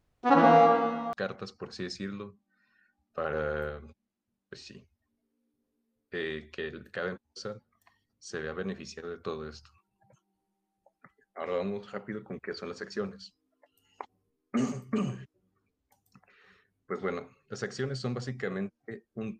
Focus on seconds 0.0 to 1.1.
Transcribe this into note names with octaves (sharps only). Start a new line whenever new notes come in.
B3
C#4
E3
A#3